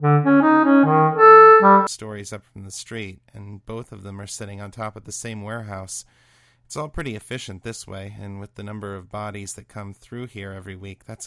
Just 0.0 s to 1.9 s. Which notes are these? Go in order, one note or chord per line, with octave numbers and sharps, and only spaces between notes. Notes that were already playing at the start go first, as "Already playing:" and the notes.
D3
C#4
D#4
C#4
D#3
A4
G3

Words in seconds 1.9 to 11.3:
stories up from the street, and both of them are sitting on top of the same warehouse. It's all pretty efficient this way, and with the number of bodies that come through here every week, that's